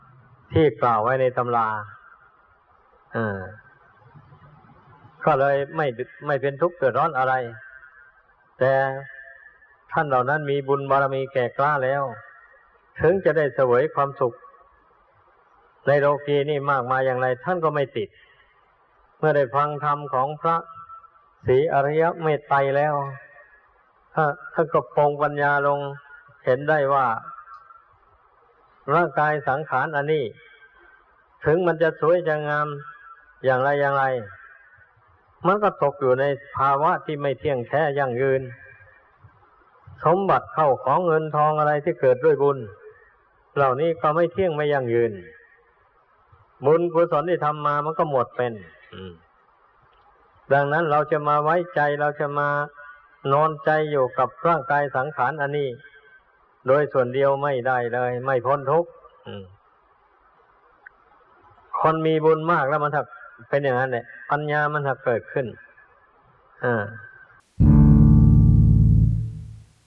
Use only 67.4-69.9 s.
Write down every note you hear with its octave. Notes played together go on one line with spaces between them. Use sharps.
A1 D#2 A2 D3